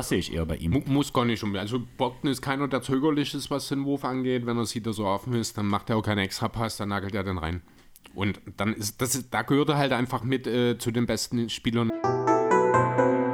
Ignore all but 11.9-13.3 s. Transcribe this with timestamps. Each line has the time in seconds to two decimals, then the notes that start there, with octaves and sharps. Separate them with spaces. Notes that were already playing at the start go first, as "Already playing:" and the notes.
Already playing: E4
12.04 B2 G4
12.27 E4 A4
12.50 F#3 B4
12.74 B2 C5
12.98 C4 B4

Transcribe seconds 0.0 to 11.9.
Das sehe ich eher bei ihm. Muss gar nicht um. Also Brockton ist keiner, der zögerlich ist, was den Wurf angeht. Wenn er sieht, dass er offen ist, dann macht er auch keinen Extra-Pass, dann nagelt er den rein. Und dann ist das da gehört er halt einfach mit äh, zu den besten Spielern